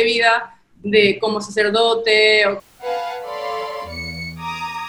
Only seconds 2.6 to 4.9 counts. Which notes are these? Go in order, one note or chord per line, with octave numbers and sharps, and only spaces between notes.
B4 F5 F#5 G#5 A5
A4 C#5 D5 F5 B5 C6
E2 C#7
A#5 D6 D#6 G#6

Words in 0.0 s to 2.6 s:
vida de como sacerdote o